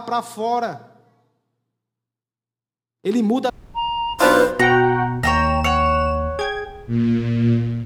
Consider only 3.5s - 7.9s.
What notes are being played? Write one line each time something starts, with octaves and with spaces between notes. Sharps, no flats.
A#5
B1 B3 D4 F4 B4 C5 F#6
B2 F#4 F#5 G5 A#5
D#2 C#5 G5 A#5 E7
C#5 F#5
G#4 G5 G#6
A#2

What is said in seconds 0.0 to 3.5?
para fora. Ele muda